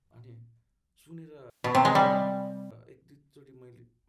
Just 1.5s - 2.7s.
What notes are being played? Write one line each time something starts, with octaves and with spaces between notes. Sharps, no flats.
B2
C3
G#3
G3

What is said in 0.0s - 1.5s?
अनि सुनेर